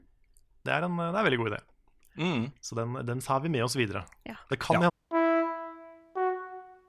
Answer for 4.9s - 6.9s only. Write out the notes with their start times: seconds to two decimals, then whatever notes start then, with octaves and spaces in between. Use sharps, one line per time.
5.12 E4
6.16 F#4